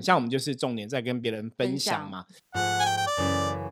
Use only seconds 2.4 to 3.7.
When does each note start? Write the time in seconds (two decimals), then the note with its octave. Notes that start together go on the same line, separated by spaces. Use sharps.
2.54 G#2 F3 A3 F#5
2.80 G#5
2.85 G5
2.97 G5
3.07 D5
3.17 F#2 C#3 E3 A3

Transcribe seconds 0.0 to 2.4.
像我们就是重点在跟别人分享嘛。